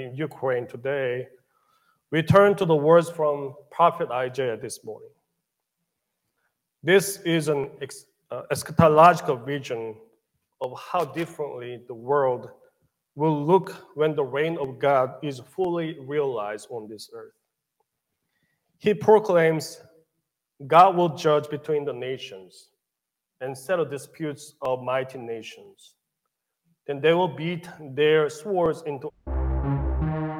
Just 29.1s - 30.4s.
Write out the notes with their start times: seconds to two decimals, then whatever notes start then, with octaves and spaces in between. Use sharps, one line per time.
29.27 C2
29.63 C#3
29.77 C2
30.02 D#3